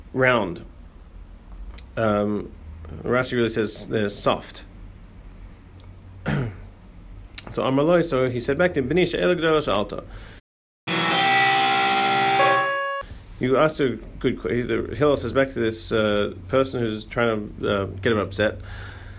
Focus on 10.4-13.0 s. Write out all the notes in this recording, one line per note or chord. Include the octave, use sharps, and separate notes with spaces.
E3 F#3
E4 G4
C#5